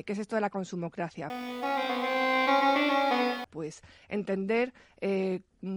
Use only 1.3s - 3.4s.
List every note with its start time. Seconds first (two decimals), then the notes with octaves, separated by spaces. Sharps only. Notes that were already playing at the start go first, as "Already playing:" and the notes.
Already playing: B3
1.63 C#4
1.76 C4
1.90 B3
2.03 C4
2.47 C#4
2.62 C#4
2.75 D4
2.89 C#4
3.11 B3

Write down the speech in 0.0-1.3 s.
¿Y qué es esto de la consumocracia?